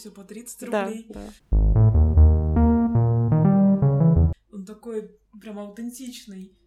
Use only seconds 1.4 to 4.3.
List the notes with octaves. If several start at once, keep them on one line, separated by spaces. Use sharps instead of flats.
G#1
A2
D#2
D#2
A#3
A#2
D#3
G3
C#3
E3
E2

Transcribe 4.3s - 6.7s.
Он такой прям аутентичный.